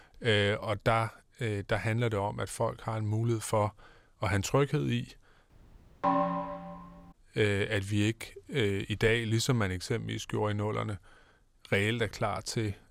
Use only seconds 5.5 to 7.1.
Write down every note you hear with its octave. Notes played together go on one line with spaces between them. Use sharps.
F3 C#4 D5 G5 B5 C6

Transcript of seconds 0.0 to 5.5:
Øh, og der, øh, der handler det om, at folk har en mulighed for at have en tryghed i, øh,